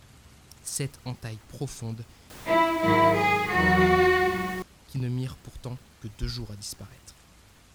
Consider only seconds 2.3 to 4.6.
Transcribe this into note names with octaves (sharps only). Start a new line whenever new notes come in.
E4
G#2 D#3 F#3 E4
G#4
E2 D#3 F#3 F#4
G#2 F#3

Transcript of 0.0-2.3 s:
Sept entailles profondes